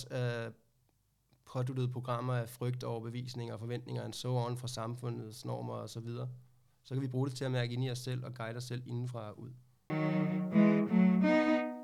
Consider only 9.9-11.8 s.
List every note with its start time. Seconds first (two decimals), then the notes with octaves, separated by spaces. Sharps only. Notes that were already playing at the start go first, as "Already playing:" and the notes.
Already playing: D#3 F#3
10.52 E3 G#3
10.88 F#3 A3
11.25 B3 D#4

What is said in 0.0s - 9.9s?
af påduttede programmer af frygt, overbevisninger og forventninger and so on fra samfundets normer og så videre, så kan vi bruge det til at mærke ind i os selv og guide os selv indenfra og ud.